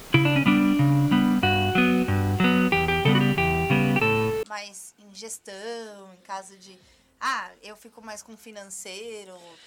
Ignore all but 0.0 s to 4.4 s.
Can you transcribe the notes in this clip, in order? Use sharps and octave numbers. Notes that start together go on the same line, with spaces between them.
C#3 E4
D4
C#4
G3 B3 D4
C#3
G3 B3
G2 F#4
F#3 B3
G2
F#3 B3
E2 G4
G4
C#3 G3 B3 A4
F#4
G4
E2 G4
C#3 G3 B3
G4
A2 A4